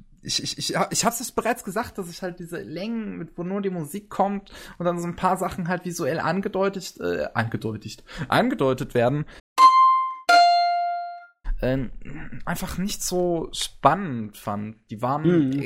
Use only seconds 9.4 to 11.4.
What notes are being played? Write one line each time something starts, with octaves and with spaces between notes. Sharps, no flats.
C6
F5